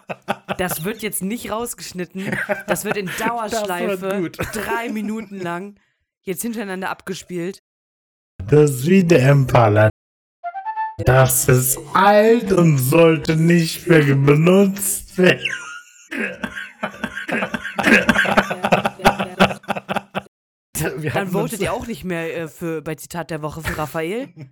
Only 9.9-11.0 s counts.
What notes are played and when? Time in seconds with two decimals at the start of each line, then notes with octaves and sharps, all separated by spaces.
10.44 F5
10.54 G5
10.65 A5
10.76 A5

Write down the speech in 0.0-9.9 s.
Das wird jetzt nicht rausgeschnitten. Das wird in Dauerschleife drei Minuten lang jetzt hintereinander abgespielt. Das ist wie der Impala.